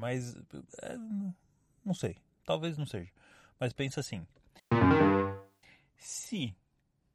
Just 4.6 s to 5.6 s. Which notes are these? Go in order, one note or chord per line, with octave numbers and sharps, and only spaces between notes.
A#2
F#2
D#3
G2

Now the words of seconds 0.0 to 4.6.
mas é, não sei, talvez não seja. Mas pensa assim: